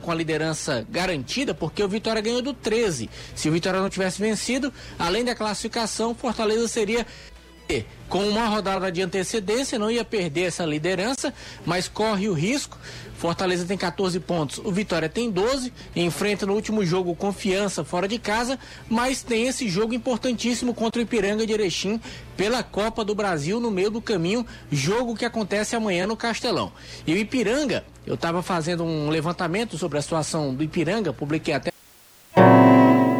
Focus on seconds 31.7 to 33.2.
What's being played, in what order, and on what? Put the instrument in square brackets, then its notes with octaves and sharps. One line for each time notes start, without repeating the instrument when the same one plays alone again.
[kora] A#2 C#3 F#3 [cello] C4 E4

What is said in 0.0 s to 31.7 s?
com a liderança garantida, porque o Vitória ganhou do 13. Se o Vitória não tivesse vencido, além da classificação, Fortaleza seria com uma rodada de antecedência, não ia perder essa liderança, mas corre o risco. Fortaleza tem 14 pontos, o Vitória tem 12, enfrenta no último jogo confiança fora de casa, mas tem esse jogo importantíssimo contra o Ipiranga de Erechim pela Copa do Brasil no meio do caminho, jogo que acontece amanhã no Castelão. E o Ipiranga eu estava fazendo um levantamento sobre a situação do Ipiranga, publiquei até